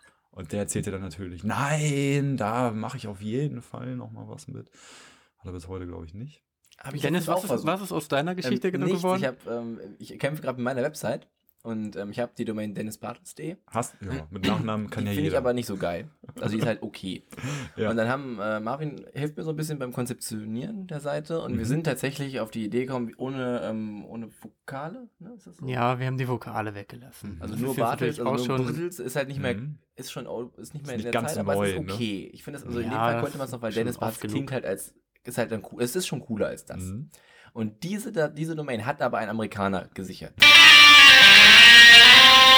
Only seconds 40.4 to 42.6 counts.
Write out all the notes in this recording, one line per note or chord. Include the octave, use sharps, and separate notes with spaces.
D4
E4
D#4
D4
C#4
C4
G3
G#3
A3
A#3
A#3
B3
C4